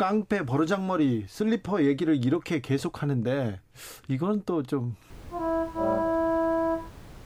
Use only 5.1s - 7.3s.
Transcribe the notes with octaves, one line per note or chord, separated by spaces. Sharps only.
F4
E4
A2 G3 E4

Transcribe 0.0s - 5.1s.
깡패, 버르장머리, 슬리퍼 얘기를 이렇게 계속하는데 이건 또 좀.